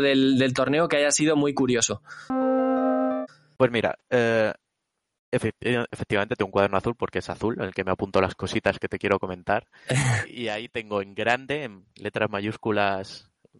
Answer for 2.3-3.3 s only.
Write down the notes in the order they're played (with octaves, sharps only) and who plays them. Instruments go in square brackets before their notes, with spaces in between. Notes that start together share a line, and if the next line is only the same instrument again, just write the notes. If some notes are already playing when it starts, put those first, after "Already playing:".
Already playing: [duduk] C4 [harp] C5 D5
[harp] A#4
F5
D#5
D5